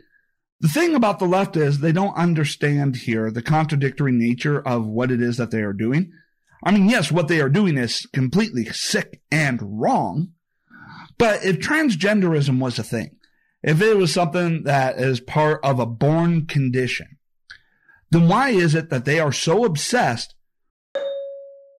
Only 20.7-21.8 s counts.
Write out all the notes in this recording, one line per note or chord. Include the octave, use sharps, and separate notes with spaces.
C#5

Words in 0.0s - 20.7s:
the thing about the left is they don't understand here the contradictory nature of what it is that they are doing. I mean, yes, what they are doing is completely sick and wrong. But if transgenderism was a thing, if it was something that is part of a born condition, then why is it that they are so obsessed